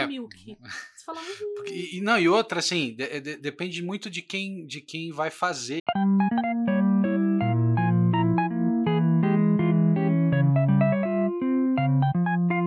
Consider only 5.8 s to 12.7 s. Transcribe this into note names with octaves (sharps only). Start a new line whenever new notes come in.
F5
G3 G5
G#5
A#3
G5
F5
G3 C#5
E4 C#5
A#2 F5
F3 G#5
E4 A#5
G#5
A#3
E3 G#4
G#3 G4
E3 F4
C#4 G4
C#3 C#5
E5
G3
E5
C#5
F4 E5
C4
C#3 F5
G5
F3
G#5
F4 F5